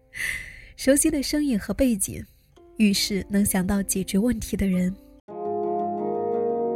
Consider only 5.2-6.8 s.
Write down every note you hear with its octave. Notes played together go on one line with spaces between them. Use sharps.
F3 G#3
G#2
F3 G#3
G#2
D#3 A#3 D#4
G#2
D#3 A#3 D#4
F#2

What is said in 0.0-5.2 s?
熟悉的声音和背景，遇事能想到解决问题的人，